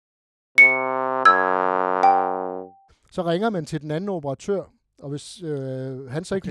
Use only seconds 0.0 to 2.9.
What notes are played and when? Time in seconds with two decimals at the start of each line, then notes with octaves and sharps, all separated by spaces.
0.58 C3 C#7
1.25 F#2 E6 G#6
2.03 G5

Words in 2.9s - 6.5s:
så ringer man til den anden operatør, og hvis øh, han så ikke okay.